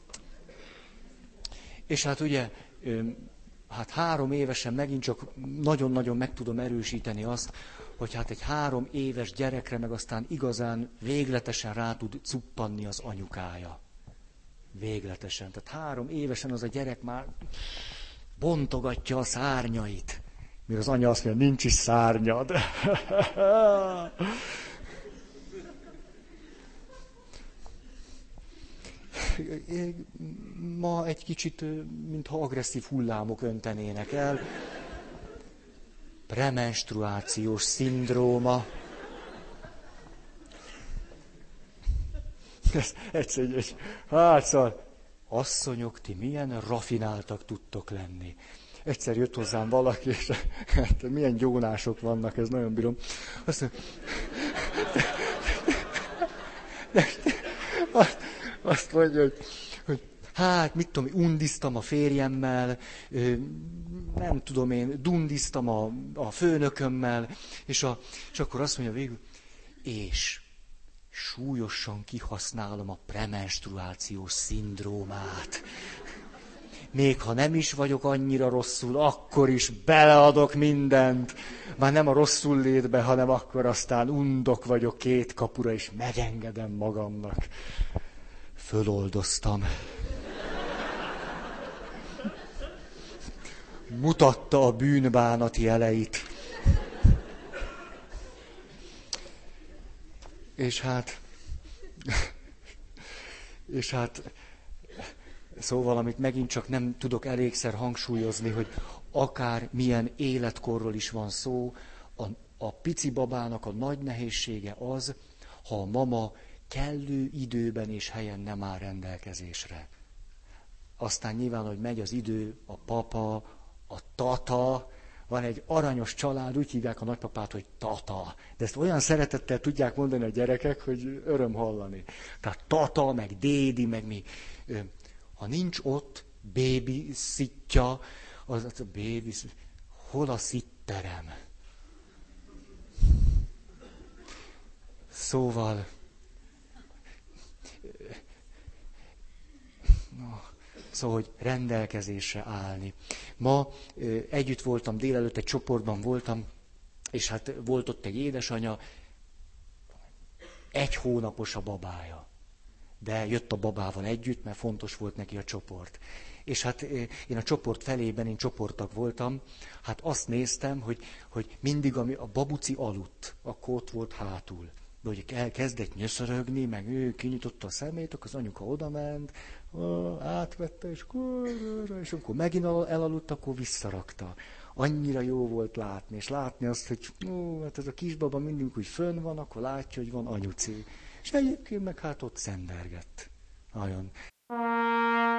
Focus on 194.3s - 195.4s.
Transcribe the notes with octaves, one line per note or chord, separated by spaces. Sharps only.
A#3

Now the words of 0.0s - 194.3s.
És hát ugye hát három évesen megint csak nagyon-nagyon meg tudom erősíteni azt, hogy hát egy három éves gyerekre meg aztán igazán végletesen rá tud cuppanni az anyukája. Végletesen. Tehát három évesen az a gyerek már bontogatja a szárnyait. Míg az anya azt mondja, nincs is szárnyad. ma egy kicsit, mintha agresszív hullámok öntenének el. Premenstruációs szindróma. Ez egyszerűen, egy, hát szóval, asszonyok, ti milyen rafináltak tudtok lenni. Egyszer jött hozzám valaki, és hát milyen gyónások vannak, ez nagyon bírom. Azt mondja, azt mondja, hogy, hogy hát, mit tudom, undiztam a férjemmel, nem tudom én, dundiztam a, a főnökömmel, és, a, és akkor azt mondja végül, és súlyosan kihasználom a premenstruációs szindrómát. Még ha nem is vagyok annyira rosszul, akkor is beleadok mindent. Már nem a rosszul létbe, hanem akkor aztán undok vagyok két kapura, és megengedem magamnak föloldoztam. Mutatta a bűnbánati jeleit. És hát, és hát, szóval, amit megint csak nem tudok elégszer hangsúlyozni, hogy akár milyen életkorról is van szó, a, a pici babának a nagy nehézsége az, ha a mama kellő időben és helyen nem áll rendelkezésre. Aztán nyilván, hogy megy az idő, a papa, a tata, van egy aranyos család, úgy hívják a nagypapát, hogy tata. De ezt olyan szeretettel tudják mondani a gyerekek, hogy öröm hallani. Tehát tata, meg dédi, meg mi. Ha nincs ott bébi szitja, az a bébi, hol a szitterem? Szóval, Szóval, hogy rendelkezésre állni. Ma együtt voltam, délelőtt egy csoportban voltam, és hát volt ott egy édesanya, egy hónapos a babája. De jött a babával együtt, mert fontos volt neki a csoport. És hát én a csoport felében, én csoporttak voltam, hát azt néztem, hogy, hogy mindig ami a babuci aludt, akkor ott volt hátul. De hogy elkezdett nyöszörögni, meg ő kinyitotta a szemét, akkor az anyuka odament, átvette, és, és amikor megint elaludt, akkor visszarakta. Annyira jó volt látni, és látni azt, hogy ó, hát ez a kisbaba mindig úgy fönn van, akkor látja, hogy van anyuci. És egyébként meg hát ott szendergett. Nagyon.